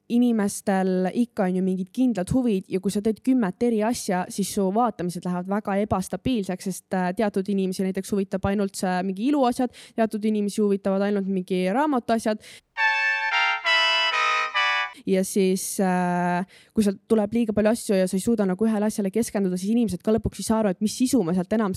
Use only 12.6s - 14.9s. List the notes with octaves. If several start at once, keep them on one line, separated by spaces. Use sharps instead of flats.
C#5 G5 A5
A4 F5 G5 A#5
A3 F4 E5 B5
C4 A4 B4 D#5
F#4 D5 G#5 B5